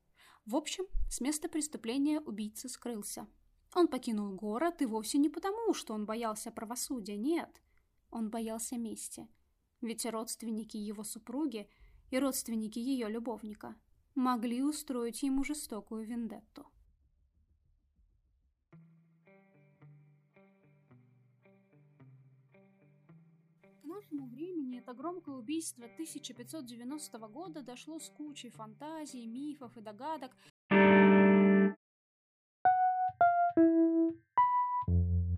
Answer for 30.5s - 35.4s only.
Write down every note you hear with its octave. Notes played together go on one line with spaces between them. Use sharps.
G3 A3 D4 D#4 G4
F#5
F5
E4
B5
F2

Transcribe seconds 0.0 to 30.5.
В общем, с места преступления убийца скрылся. Он покинул город и вовсе не потому, что он боялся правосудия, нет. Он боялся мести. Ведь родственники его супруги и родственники ее любовника могли устроить ему жестокую вендетту. Нашему времени это громкое убийство 1590 года дошло с кучей фантазий, мифов и догадок,